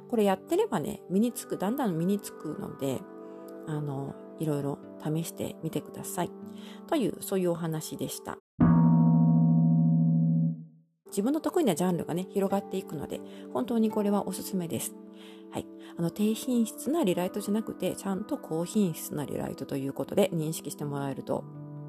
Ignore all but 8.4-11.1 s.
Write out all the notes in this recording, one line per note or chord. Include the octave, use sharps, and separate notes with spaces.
E3 A#3 B3 C#4